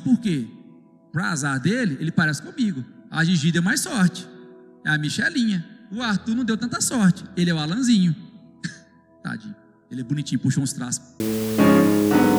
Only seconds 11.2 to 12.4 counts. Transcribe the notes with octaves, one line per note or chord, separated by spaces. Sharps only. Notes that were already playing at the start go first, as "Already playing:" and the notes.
Already playing: A2
G#2 C#3 F3 G#3 C#4
D3 F#3 B3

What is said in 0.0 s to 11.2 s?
Por quê? Para azar dele, ele parece comigo. A Gigi deu mais sorte. É a Michelinha. O Arthur não deu tanta sorte. Ele é o Alanzinho. Tadinho. Ele é bonitinho, puxou uns traços.